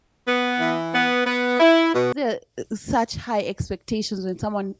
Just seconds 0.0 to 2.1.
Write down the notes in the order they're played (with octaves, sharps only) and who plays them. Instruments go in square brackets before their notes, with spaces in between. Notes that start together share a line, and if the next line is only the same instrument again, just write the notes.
[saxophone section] B3
E3
B3
B3
E4
B2